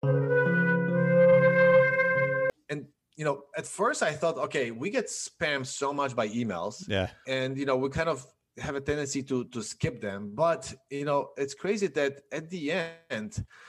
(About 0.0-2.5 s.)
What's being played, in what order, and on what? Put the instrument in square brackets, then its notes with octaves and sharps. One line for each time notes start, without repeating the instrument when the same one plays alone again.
[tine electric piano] C#3 [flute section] C5
[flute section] B4
A#4
B4
[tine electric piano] F3
[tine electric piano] F3 [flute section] C5
[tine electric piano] C#3
C#3
C#3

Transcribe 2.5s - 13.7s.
and you know, at first I thought, okay, we get spammed so much by emails, yeah, and you know, we kind of have a tendency to to skip them. But you know, it's crazy that at the end,